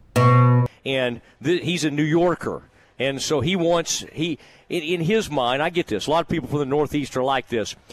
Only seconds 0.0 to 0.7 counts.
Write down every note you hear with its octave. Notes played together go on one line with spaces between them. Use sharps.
B2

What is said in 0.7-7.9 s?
and th- he's a New Yorker, and so he wants he in, in his mind. I get this. A lot of people from the Northeast are like this.